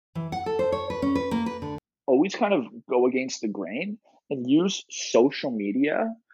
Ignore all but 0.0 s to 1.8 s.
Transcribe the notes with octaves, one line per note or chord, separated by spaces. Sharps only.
E3
F#5
A4
C5
C#5
B4
C#4
B4
A#3
B4
D3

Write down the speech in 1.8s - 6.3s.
always kind of go against the grain and use social media